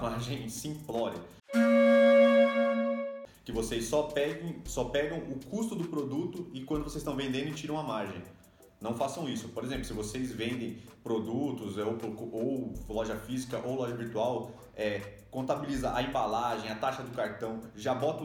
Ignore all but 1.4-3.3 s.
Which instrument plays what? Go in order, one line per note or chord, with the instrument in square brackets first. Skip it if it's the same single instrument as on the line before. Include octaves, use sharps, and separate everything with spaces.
[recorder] A#3 [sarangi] C#5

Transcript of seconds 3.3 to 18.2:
Que vocês só, peguem, só pegam o custo do produto e quando vocês estão vendendo tiram a margem. Não façam isso. Por exemplo, se vocês vendem produtos ou, ou loja física ou loja virtual, é, contabiliza a embalagem, a taxa do cartão, já bota